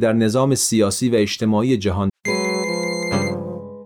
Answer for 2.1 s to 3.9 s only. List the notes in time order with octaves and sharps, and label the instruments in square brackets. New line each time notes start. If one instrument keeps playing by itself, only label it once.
[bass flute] F#3 [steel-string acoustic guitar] G#3 B4 [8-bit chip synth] C7
[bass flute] F3
[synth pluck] G2 C#3 G3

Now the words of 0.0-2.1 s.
در نظام سیاسی و اجتماعی جهان